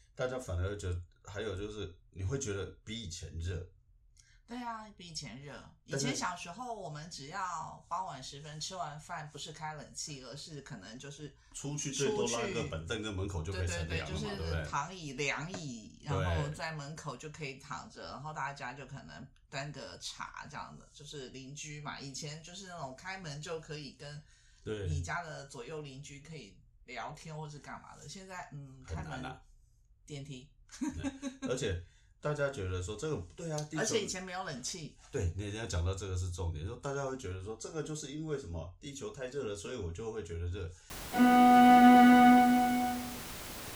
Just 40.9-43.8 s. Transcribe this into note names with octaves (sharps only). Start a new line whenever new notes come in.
B3 F#5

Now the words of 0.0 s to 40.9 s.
大家反而会觉得，还有就是你会觉得比以前热，对啊，比以前热。以前小时候，我们只要傍晚时分吃完饭，不是开冷气，而是可能就是出去最多拉个板凳在门口就可以对对对，乘凉嘛，就是对不对？躺椅、凉椅，然后在门口就可以躺着，然后大家就可能端个茶这样的，就是邻居嘛。以前就是那种开门就可以跟对你家的左右邻居可以聊天或是干嘛的，现在嗯，开门、很难啊电梯，而且大家觉得说这个对啊，地球而且以前没有冷气，对，你要讲到这个是重点，说大家会觉得说这个就是因为什么地球太热了，所以我就会觉得热。